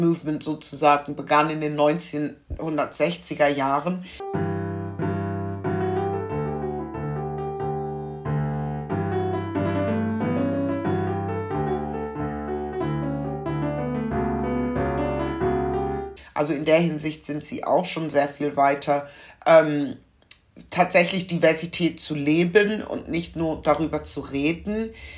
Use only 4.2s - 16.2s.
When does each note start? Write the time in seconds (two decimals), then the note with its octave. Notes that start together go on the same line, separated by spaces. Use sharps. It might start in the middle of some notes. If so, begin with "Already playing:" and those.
Already playing: G4
4.34 G2 E3
4.99 G2 E3
5.64 G2 E3 F#4
5.80 F#4
5.96 G4
6.13 A4
6.29 D2 D3 A4
6.46 G4
6.62 F#4
6.79 E4
6.94 D2 A4
6.99 D3
7.16 G4
7.38 G4
7.60 D2 D3 G4
8.25 D2 D3
8.90 G2 E3 G4
9.12 F#4
9.33 E4
9.55 G2 E3 D4
9.65 E4
9.75 D4
9.87 A3
10.20 G2 E3 B3
10.36 C#4
10.53 C#4
10.69 E4
10.85 G2 E3 F#4
11.07 G4
11.28 A4
11.50 D2 D3 G4
11.67 F#4
11.72 G4
11.93 A4
12.15 D2 D3 A4
12.48 F#4
12.73 F#4
12.80 D2 D3 E4
13.02 C#4
13.24 G4
13.46 D2 D3 E4
13.62 D4
13.78 B3
13.94 A3
14.10 C#2 B2 A3
14.44 B3
14.76 C#2 B2 C#4
14.98 D4
15.19 E4
15.41 C#2 B2 F#4
15.74 G4